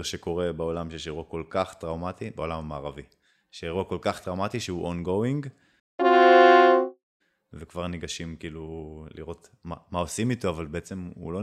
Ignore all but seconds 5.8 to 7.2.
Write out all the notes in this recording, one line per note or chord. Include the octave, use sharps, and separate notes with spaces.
C4 F4 F#4 C5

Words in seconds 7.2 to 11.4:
וכבר ניגשים כאילו לראות מה, מה עושים איתו, אבל בעצם הוא לא